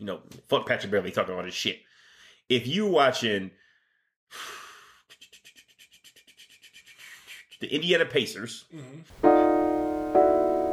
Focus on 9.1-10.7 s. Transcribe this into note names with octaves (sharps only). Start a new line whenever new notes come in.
D#4 F4 A4 D5 F#5
E4 F#4 A4 D5 F#5